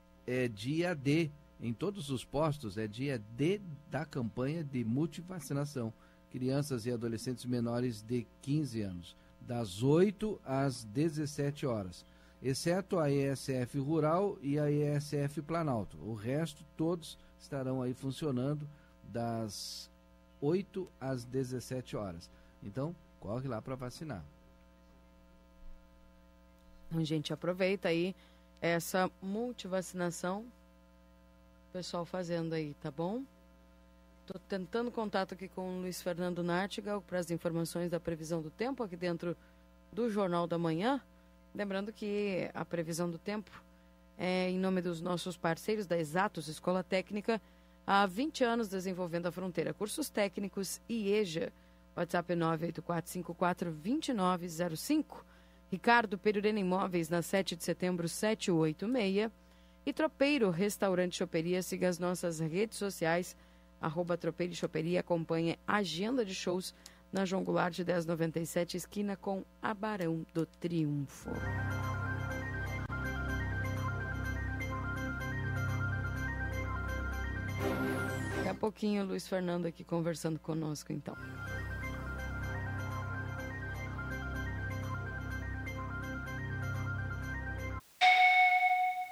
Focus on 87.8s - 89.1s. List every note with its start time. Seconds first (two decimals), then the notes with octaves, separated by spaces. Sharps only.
88.01 F#5